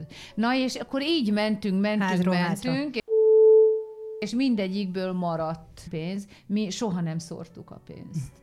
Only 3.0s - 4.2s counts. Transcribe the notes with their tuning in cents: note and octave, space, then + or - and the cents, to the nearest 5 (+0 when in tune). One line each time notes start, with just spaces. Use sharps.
A4 -10